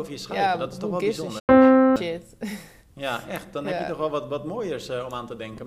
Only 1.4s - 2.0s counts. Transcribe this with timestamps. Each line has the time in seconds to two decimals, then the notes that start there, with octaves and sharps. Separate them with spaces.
1.49 C4